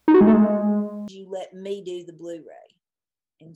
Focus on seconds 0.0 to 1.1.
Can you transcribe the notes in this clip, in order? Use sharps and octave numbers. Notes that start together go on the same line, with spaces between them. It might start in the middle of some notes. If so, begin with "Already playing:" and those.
D#4
F#4
G#3
A3
G#3